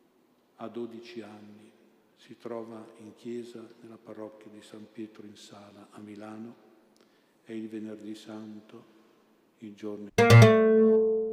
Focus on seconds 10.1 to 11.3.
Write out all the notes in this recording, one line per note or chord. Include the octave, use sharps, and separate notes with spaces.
A#3
A#2
A3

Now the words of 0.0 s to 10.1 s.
ha 12 anni, si trova in chiesa nella parrocchia di San Pietro in Sala a Milano, è il venerdì santo, il giorno